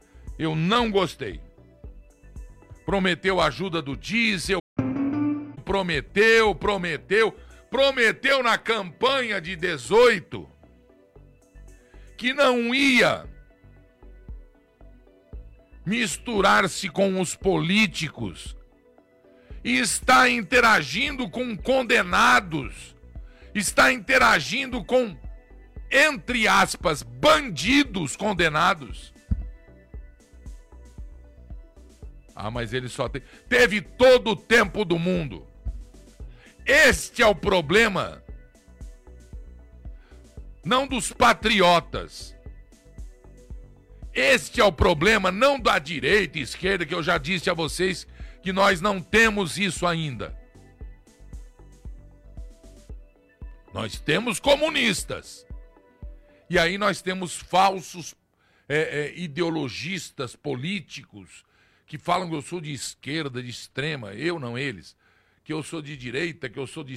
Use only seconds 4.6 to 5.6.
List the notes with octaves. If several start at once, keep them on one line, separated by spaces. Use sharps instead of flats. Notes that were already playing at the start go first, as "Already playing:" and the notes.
A#2 C4
C#4
D4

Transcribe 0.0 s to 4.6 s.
Eu não gostei. Prometeu ajuda do diesel,